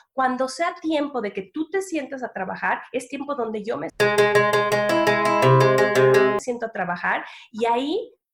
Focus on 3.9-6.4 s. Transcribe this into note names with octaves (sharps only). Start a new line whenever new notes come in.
G#3
G#3
G#3
G#3
G#3
E4
G#3
E4
C3
G#3
G#3
C3
G#3